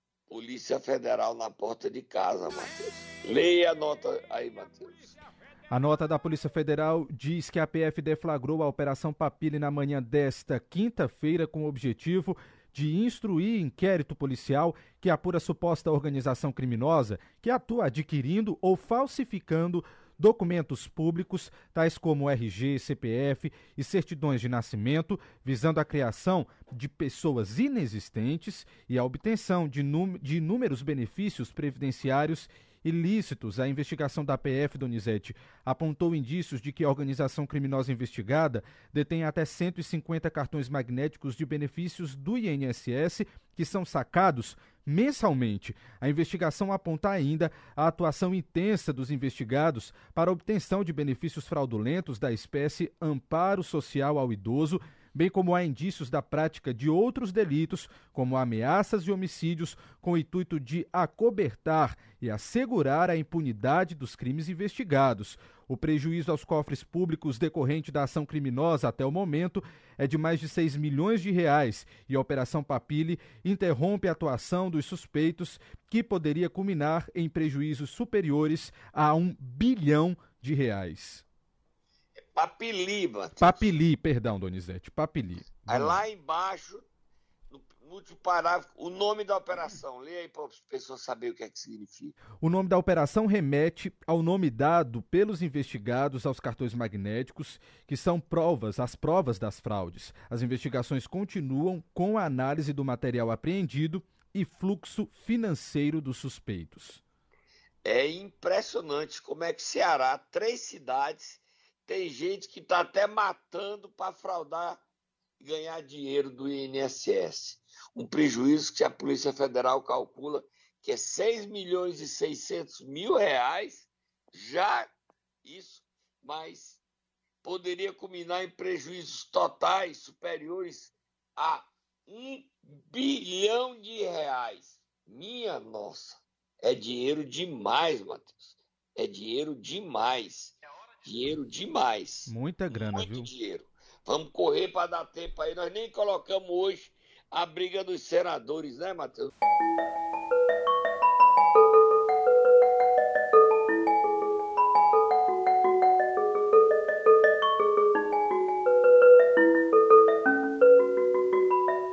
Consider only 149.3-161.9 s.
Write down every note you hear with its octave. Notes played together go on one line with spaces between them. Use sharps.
G#5
E4
E5
G#5
A5
B4
E5
C#6
E5
B5
B5
G#5
A4
A4
A4
F#5
B4
B4
F#5
F#5
D#5
D#5
A4
A5
E4
G#5
G#4
G#4
G#5
B5
G#5
A4
F#5
F#4
F#5
F#4
F#5
D#5
G#4
G#4
A4
D#5
D#5
A4
D#5
C#6
G#4
G#4
D#4
G#5
F#4
G#5
B4
B4
B4
E5
E4
E4
A4
A4
E5
C#4
C#4
B4
F#4
F#4
F#4
F#4
B5
E5